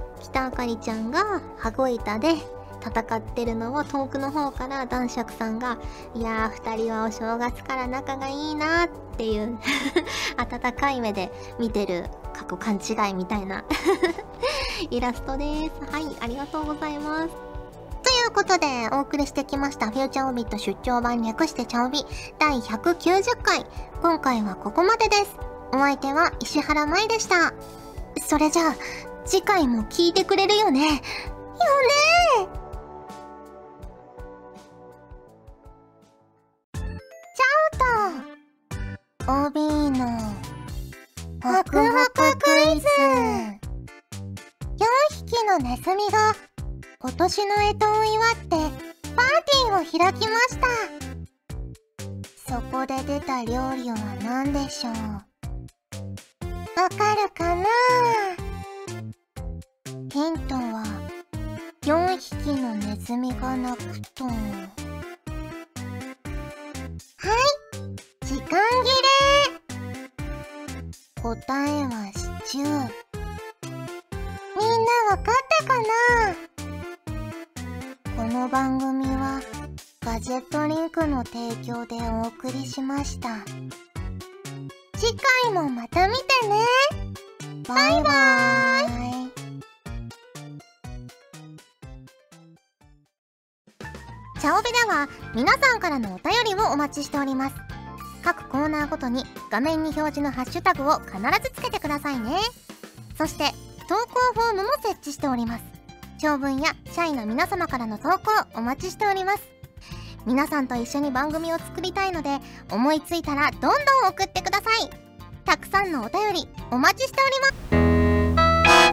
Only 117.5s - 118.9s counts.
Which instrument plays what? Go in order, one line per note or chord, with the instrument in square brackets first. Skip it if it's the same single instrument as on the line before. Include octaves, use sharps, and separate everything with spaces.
[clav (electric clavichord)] E2 [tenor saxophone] G#3
[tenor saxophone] E5
[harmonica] F3 B3 E4 [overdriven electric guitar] G#5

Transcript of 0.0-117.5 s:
北あかりちゃんが羽子板で戦ってるのを遠くの方から男爵さんが「いやー2人はお正月から仲がいいな」っていう 温かい目で見てる過去勘違いみたいなイラストです。はい、ありがとうございます。ということで、お送りしてきました、フューチャーオビット出張版略してチャオビ 第190回。今回はここまでです。お相手は石原舞でした。それじゃあ、次回も聞いてくれるよね？よねチャオと、オビーの、ホクホククイズ。4匹のネズミが今年の干支を祝ってパーティーを開きました。そこで出た料理は何でしょう？わかるかな？ヒントは 4匹のネズミが鳴くと。はい時間切れ。答えはシチュー。みんなわかったかな？この番組はガジェットリンクの提供でお送りしました。次回もまた見てねバイバイチャオベでは皆さんからのお便りをお待ちしております。各コーナーごとに画面に表示のハッシュタグを必ずつけてくださいね。そして投稿フォームも設置しております。長文や社員の皆様からの投稿お待ちしております。皆さんと一緒に番組を作りたいので、思いついたらどんどん送ってください。たくさんのお便りお待ちしており